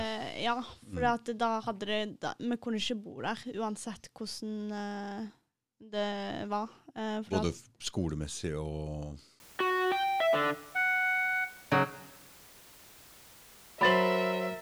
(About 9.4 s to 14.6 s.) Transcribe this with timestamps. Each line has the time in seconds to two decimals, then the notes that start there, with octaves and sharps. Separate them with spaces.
9.60 F#4
9.92 G5
10.20 E5
10.33 D3
10.75 F#5
11.72 C#3 F#3
13.81 F#3 A#4 C5 E5 B5 A6 F#7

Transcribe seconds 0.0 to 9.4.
Eh, ja, for mm. da hadde det da, Vi kunne ikke bo der uansett hvordan det var. Eh, Både at, skolemessig og,